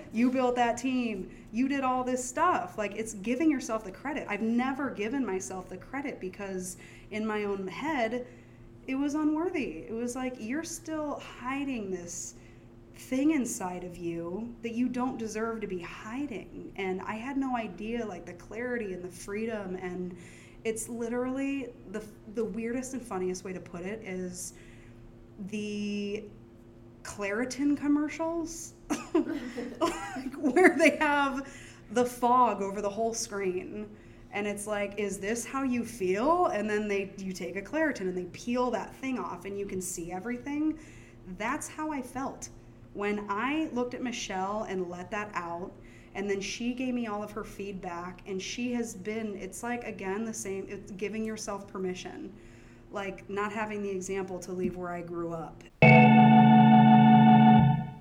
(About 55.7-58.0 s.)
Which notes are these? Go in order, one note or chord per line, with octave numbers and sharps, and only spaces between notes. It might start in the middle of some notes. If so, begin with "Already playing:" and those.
C#3 E3 A3 F#5 A5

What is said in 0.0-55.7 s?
You built that team. You did all this stuff. Like it's giving yourself the credit. I've never given myself the credit because in my own head, it was unworthy. It was like you're still hiding this thing inside of you that you don't deserve to be hiding. And I had no idea like the clarity and the freedom and it's literally the the weirdest and funniest way to put it is the Claritin commercials like where they have the fog over the whole screen. And it's like is this how you feel? And then they you take a Claritin and they peel that thing off and you can see everything. That's how I felt. When I looked at Michelle and let that out and then she gave me all of her feedback and she has been it's like again the same it's giving yourself permission like not having the example to leave where i grew up.